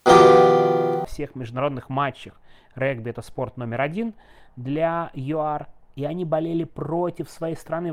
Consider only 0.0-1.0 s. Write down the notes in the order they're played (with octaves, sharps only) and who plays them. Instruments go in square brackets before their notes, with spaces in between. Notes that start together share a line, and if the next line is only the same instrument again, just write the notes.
[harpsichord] B2 D#3 F3 F4 G4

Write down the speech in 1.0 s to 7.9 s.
всех международных матчах. Регби это спорт номер один для ЮАР, и они болели против своей страны